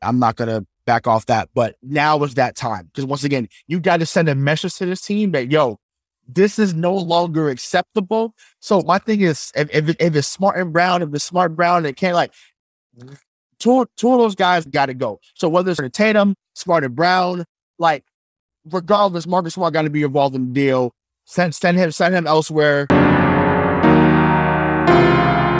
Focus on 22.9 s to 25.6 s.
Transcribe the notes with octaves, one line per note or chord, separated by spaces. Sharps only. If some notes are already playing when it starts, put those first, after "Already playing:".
Already playing: G1 F2 C#3 F#3 A#3 D4
D#2 D#3 F#3 A#3 D#4
C#2 C3 E3 F4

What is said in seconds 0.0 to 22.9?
I'm not gonna back off that. But now is that time. Because once again, you got to send a message to this team that yo, this is no longer acceptable. So my thing is if if, if it's smart and brown, if it's smart brown, it can't like two two of those guys gotta go. So whether it's Tatum, Smart and Brown, like regardless, Marcus Smart got to be involved in the deal. Send send him send him elsewhere.